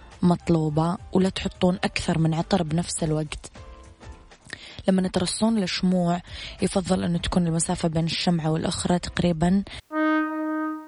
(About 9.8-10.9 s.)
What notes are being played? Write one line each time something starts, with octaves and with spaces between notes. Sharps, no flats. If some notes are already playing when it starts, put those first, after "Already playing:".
D#4
D#4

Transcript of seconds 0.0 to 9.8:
مطلوبة ولا تحطون أكثر من عطر بنفس الوقت. لما ترصون الشموع يفضل أنه تكون المسافة بين الشمعة والأخرى تقريبا